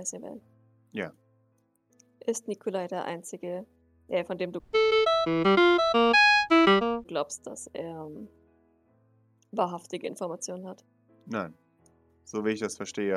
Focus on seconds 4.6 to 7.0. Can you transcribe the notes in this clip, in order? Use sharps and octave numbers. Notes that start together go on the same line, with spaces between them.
A4
A4
E5
E3
G3
F4
E5
A#3
G#5
E4
G3
A#3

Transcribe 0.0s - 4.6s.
Sevel. Ja. Ist Nikolai der Einzige, der, von dem du